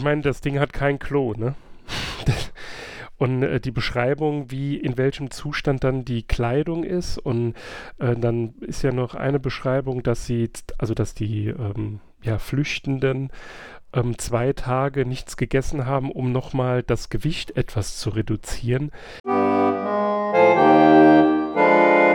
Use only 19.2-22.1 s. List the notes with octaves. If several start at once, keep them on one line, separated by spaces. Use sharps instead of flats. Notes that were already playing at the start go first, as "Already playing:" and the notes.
G2 B3 G4
G#3
A2 F3 A4 C5 F5 G#5
D#2 D#3 A#3 G4 G5
F3 G#3 D4 A4 B4 F5